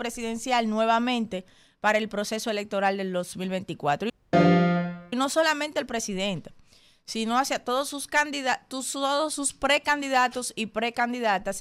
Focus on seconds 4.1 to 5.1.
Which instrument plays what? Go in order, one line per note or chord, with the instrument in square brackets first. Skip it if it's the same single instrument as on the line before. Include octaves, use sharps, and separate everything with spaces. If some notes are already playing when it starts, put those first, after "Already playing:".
[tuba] G2 [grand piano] F3 F4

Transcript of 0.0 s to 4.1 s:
presidencial nuevamente para el proceso electoral del 2024.